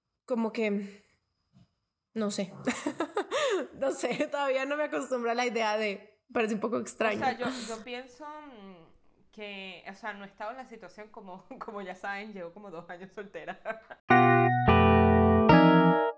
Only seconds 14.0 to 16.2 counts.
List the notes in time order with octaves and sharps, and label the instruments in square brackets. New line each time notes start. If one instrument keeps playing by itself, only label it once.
[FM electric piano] B2 F#5 A#6 [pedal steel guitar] F4 G4
[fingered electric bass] F2 [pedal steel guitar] A3 G4 B4
[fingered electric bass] E3 F3 C4 [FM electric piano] D#4 D5 G#5 [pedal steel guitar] A#4 E5